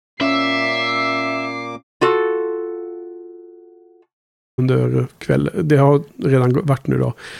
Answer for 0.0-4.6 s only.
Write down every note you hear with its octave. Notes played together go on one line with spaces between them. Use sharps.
A#2 A#3 C#4 E5 D6 C7
F4 F#4 A4